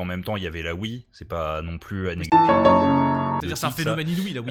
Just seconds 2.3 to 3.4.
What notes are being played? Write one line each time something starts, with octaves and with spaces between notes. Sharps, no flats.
E3 A5
F#1 C#5
F#2 C#5
C#3